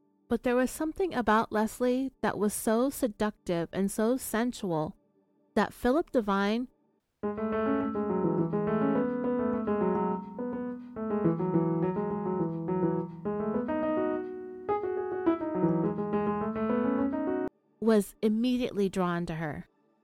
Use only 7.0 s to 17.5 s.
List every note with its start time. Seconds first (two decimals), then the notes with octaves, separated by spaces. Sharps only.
7.23 G#3
7.37 A3
7.52 A3
7.66 C#4
7.81 A3
7.95 G#3
8.09 F#3
8.24 E3
8.38 E3
8.53 G#3
8.67 A3
8.81 C#4
8.95 B3
9.24 B3
9.39 A3
9.53 A3
9.67 G#3
9.81 F#3
9.95 F#3
10.39 B3
10.53 B3
10.96 A3
11.10 G#3
11.24 E3
11.39 F#3
11.54 E3
11.82 F#3
11.96 G#3
12.11 G#3
12.26 F#3
12.40 E3
12.68 F#3
12.83 E3
13.25 G#3
13.40 A3
13.54 B3
13.68 D#4
13.83 D#4
13.97 F#4
14.69 G#4
14.83 F#4
14.97 G#4
15.12 F#4
15.26 E4
15.41 D#4
15.55 F#3
15.63 E3
15.69 F#3
15.84 G#3
15.98 G#3
16.13 G#3
16.27 G#3
16.41 A3
16.56 A3
16.69 B3
16.84 C#4
16.98 C#4
17.13 D#4
17.27 F#4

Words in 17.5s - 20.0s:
was immediately drawn to her,